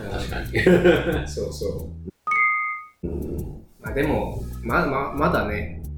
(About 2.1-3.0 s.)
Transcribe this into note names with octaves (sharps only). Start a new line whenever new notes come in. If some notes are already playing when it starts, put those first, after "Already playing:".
D#6 C7 C#7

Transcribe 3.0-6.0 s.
うん。まあでも、まままだね、